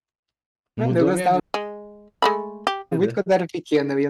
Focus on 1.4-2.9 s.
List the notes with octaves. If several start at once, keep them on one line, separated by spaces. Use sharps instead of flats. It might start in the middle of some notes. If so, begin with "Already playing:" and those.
G#3
G#3 A3 B5
G4